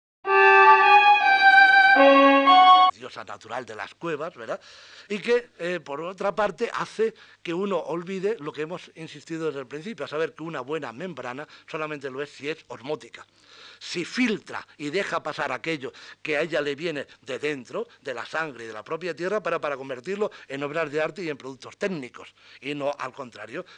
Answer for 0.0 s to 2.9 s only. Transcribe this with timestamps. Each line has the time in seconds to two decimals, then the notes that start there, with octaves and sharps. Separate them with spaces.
0.27 G4 A5
0.83 G#5
1.23 G5
1.97 C#4 C#5
2.45 F#5 C#6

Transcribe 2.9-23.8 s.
diosa natural de las cuevas, ¿verdad? Y que eh, por otra parte hace que uno olvide lo que hemos insistido desde el principio, a saber que una buena membrana solamente lo es si es osmótica si filtra y deja pasar aquello que a ella le viene de dentro, de la sangre y de la propia tierra, para, para convertirlo en obras de arte y en productos técnicos, y no al contrario,